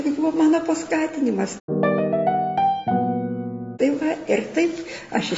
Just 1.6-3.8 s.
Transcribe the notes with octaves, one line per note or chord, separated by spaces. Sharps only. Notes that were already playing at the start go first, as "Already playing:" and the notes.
D#3 G3 B3
D5
D#5
E5
F#5
G5
A#2 F#3 B3 F#5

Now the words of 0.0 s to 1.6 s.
tai buvo mano paskatinimas.